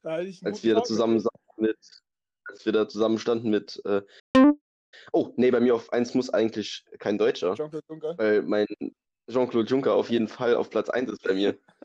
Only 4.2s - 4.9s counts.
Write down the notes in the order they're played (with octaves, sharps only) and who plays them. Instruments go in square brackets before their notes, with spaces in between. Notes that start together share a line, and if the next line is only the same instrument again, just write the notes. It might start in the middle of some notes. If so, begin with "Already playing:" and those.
[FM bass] C4
D4